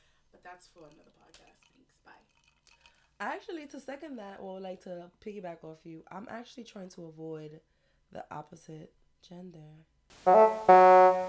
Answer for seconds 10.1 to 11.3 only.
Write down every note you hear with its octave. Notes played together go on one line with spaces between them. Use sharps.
F#3
A3
F#3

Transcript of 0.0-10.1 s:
But that's for another podcast. Thanks. Bye. Actually, to second that, or like to piggyback off you, I'm actually trying to avoid the opposite gender.